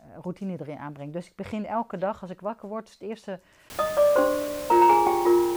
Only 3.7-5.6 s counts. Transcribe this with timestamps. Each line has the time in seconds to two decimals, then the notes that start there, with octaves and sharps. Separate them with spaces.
3.79 D#5 D#6
3.97 D5 D6
4.16 D4 G4 C5 C6
4.70 F4 A#4 A#5
4.82 A#5
4.89 G#4 G#5
5.07 G4 G5
5.25 F4 A#4